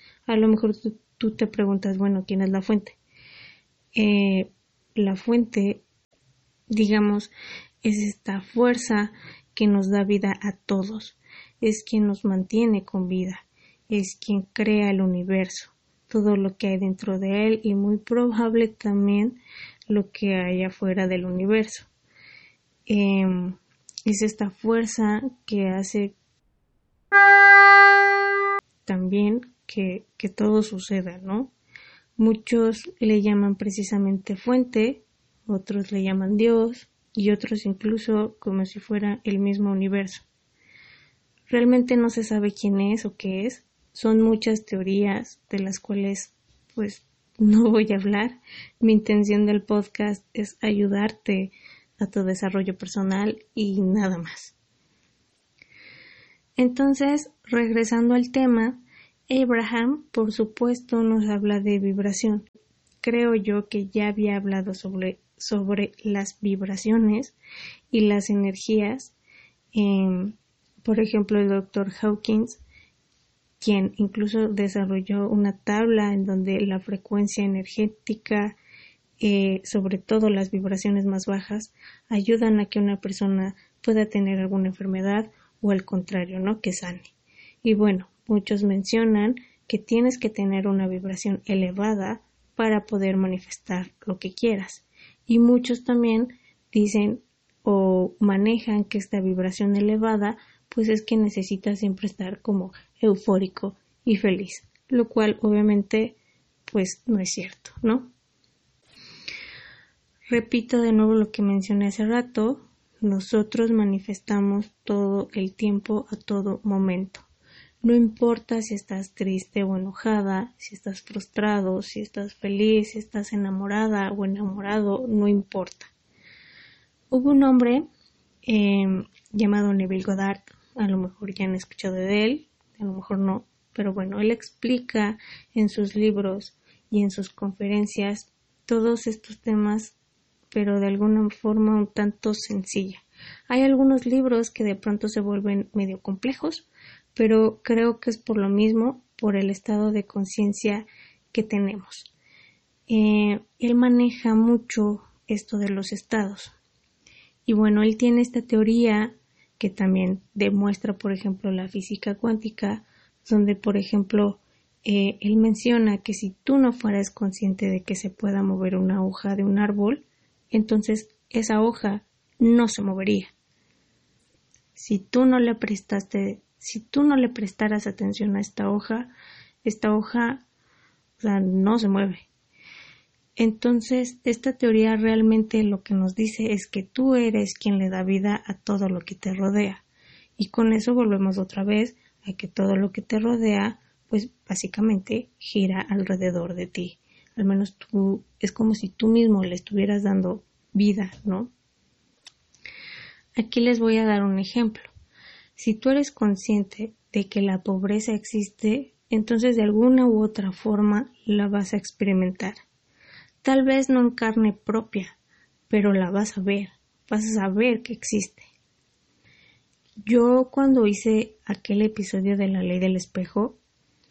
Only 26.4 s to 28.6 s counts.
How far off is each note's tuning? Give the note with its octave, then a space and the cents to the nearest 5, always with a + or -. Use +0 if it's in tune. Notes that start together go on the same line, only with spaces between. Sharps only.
G4 +30